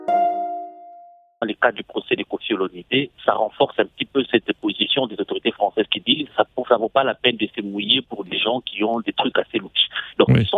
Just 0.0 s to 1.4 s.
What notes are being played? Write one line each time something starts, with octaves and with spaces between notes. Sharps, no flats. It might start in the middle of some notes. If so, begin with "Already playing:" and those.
Already playing: D#4 F#4 A#4
F5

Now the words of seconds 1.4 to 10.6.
les cas du procès de Kofi ça renforce un petit peu cette position des autorités françaises qui disent ça ne vaut pas la peine de se mouiller pour des gens qui ont des trucs assez louches. Donc ils sont